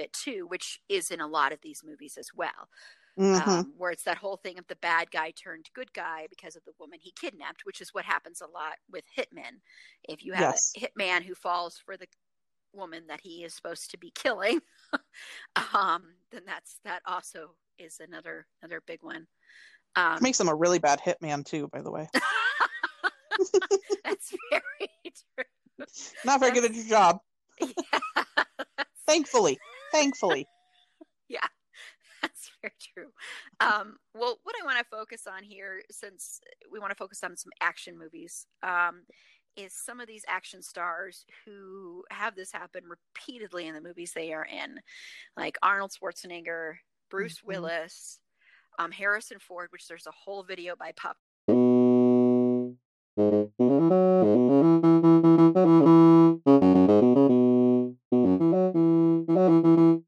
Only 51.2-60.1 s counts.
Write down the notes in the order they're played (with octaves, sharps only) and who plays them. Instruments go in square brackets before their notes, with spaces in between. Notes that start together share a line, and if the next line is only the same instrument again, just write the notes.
[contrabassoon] G#2
B2
G#2
G#2
B2
C#3
E3
F#3
G#2
B2
C#3
E3
E3
E3
E3
E3
F#3
E3
C#3
E3
C#3
F#2
F#2
G#2
B2
C#3
B2
B2
F#2
E3
F#3
E3
E3
F#3
E3
E3
E3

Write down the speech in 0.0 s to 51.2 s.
it too, which is in a lot of these movies as well Mhm. um, where it's that whole thing of the bad guy turned good guy because of the woman he kidnapped, which is what happens a lot with hitmen. If you have Yes. a hitman who falls for the woman that he is supposed to be killing, um, then that's that also is another another big one. Um, Makes him a really bad hitman too, by the way. that's very true. Not very good at your job. Yeah, Thankfully. Thankfully. yeah that's very true um, well what i want to focus on here since we want to focus on some action movies um, is some of these action stars who have this happen repeatedly in the movies they are in like arnold schwarzenegger bruce Mhm. willis um, harrison ford which there's a whole video by pop